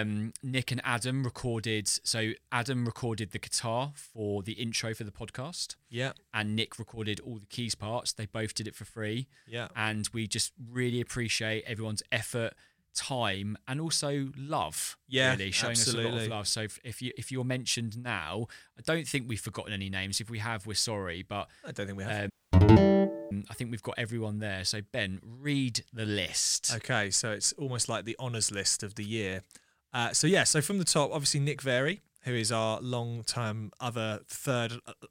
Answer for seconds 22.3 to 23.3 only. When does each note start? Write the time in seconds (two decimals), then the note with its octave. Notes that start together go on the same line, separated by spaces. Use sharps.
22.53 F#2
22.61 G#2
22.69 A2
22.77 G3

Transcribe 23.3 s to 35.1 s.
um, I think we've got everyone there. So Ben, read the list. Okay, so it's almost like the honours list of the year. Uh, so yeah, so from the top, obviously Nick Very, who is our long-time other third, uh,